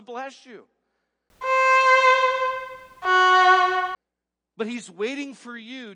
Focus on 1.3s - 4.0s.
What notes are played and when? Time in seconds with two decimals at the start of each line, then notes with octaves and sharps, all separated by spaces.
1.44 C5
3.05 F#4